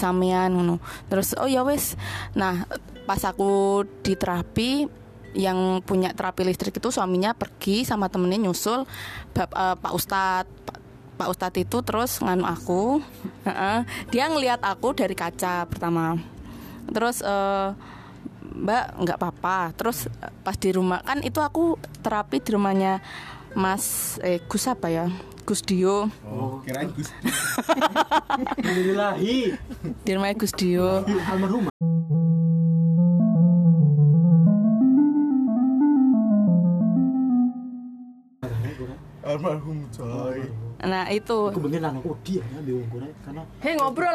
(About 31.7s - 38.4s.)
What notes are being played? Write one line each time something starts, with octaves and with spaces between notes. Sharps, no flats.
E3
D3
E3
F3
A3
E3
F3
E3
D3
D3
E3
F3
E3
G#3
A3
C4
D4
D4
C4
A3
B3
C4
D4
C4
A3
G#3
F3
F3
A3
C4
C4
B3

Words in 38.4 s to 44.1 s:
kan ya. Almarhum coy. Nah, itu. Aku pengen nang aku dia ya gue karena Hei ngobrol